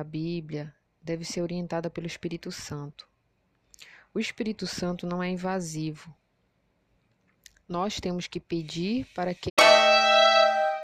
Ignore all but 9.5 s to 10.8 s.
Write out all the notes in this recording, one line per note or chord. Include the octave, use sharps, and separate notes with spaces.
A3 D#5 E5 G5 C#6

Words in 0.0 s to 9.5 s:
à Bíblia deve ser orientada pelo Espírito Santo. O Espírito Santo não é invasivo, nós temos que pedir para que